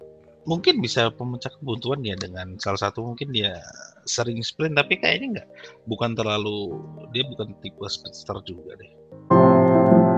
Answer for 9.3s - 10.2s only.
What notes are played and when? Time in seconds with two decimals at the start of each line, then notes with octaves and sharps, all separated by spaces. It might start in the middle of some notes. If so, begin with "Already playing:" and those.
Already playing: A2 C3 F3 C6
9.40 C4
9.57 A2
9.75 A2
9.91 F3